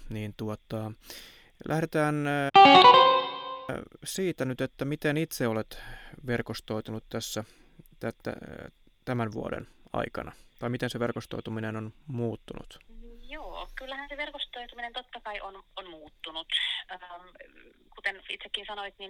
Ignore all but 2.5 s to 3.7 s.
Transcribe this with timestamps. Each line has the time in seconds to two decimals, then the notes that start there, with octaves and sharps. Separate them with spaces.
2.56 G4
2.65 C#4
2.75 F#4
2.84 B4
2.94 C5